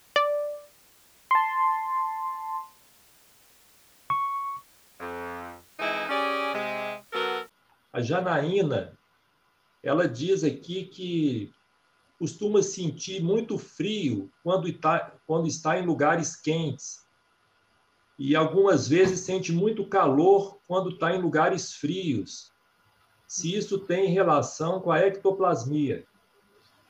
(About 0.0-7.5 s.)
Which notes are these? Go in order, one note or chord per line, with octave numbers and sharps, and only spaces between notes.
D5
A5 C6
C#6
F2
F2 E3 G#3 D#4 E4
C#4 G4 G#4 D5
C3 G#3
F#3 B3 A4 A#4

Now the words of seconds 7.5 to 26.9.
A Janaína, ela diz aqui que costuma sentir muito frio quando está, quando está em lugares quentes e algumas vezes sente muito calor quando está em lugares frios. Se isso tem relação com a ectoplasmia.